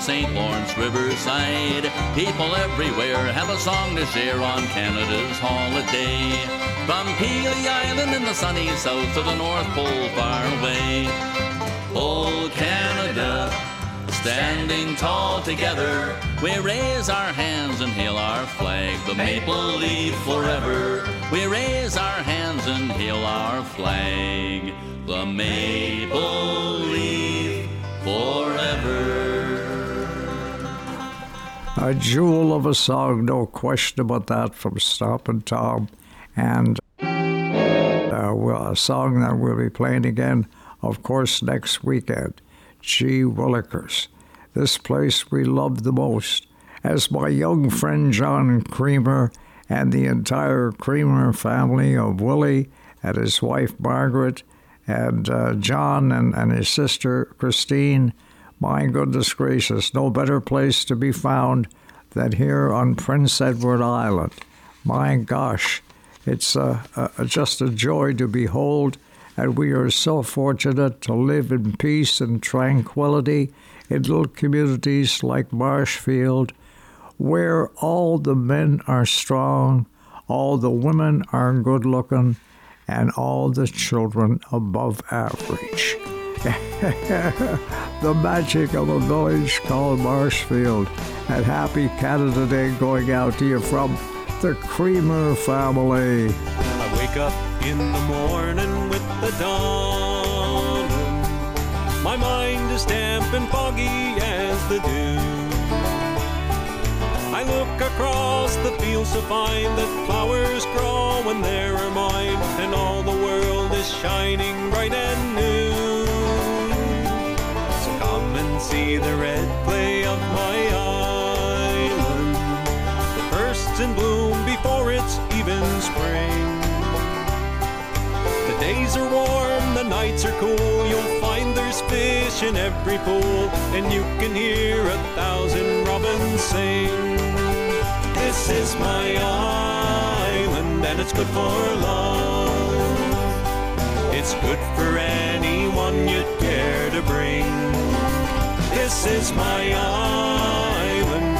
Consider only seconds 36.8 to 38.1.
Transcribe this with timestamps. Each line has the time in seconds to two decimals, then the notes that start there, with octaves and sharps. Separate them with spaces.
37.02 E3 F3 C#4 G4
37.53 G#1 A3 D#4 C#5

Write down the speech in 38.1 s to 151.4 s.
uh, a song that we'll be playing again, of course, next weekend. Gee Willikers. This place we love the most. As my young friend John Creamer and the entire Creamer family of Willie and his wife Margaret and uh, John and, and his sister Christine. My goodness gracious, no better place to be found than here on Prince Edward Island. My gosh, it's uh, uh, just a joy to behold, and we are so fortunate to live in peace and tranquility in little communities like Marshfield where all the men are strong, all the women are good looking, and all the children above average. the magic of a village called Marshfield. And happy Canada Day going out to you from the Creamer family. I wake up in the morning the dawn. My mind is damp and foggy as the dew. I look across the fields to find that flowers grow when there are mine, and all the world is shining bright and new. So come and see the red clay of my island, the first in bloom before it's even spring. Days are warm, the nights are cool. You'll find there's fish in every pool, and you can hear a thousand robins sing. This is my island and it's good for love. It's good for anyone you'd care to bring. This is my island,